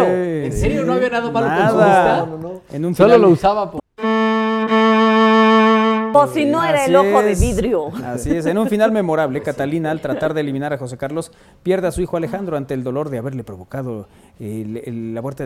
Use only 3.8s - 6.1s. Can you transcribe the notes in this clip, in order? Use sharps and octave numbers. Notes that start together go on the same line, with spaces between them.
A3
A3